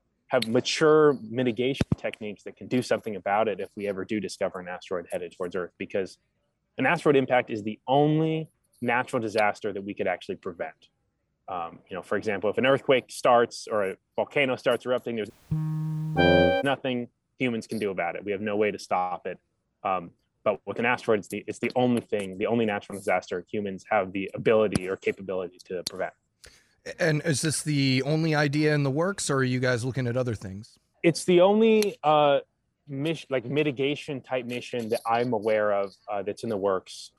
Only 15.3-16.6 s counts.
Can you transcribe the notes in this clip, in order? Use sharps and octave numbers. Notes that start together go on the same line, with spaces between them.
D#3
F2 C#4 B4 D#5 G5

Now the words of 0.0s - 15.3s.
have mature mitigation techniques that can do something about it if we ever do discover an asteroid headed towards Earth, because an asteroid impact is the only natural disaster that we could actually prevent. Um, you know, for example, if an earthquake starts or a volcano starts erupting, there's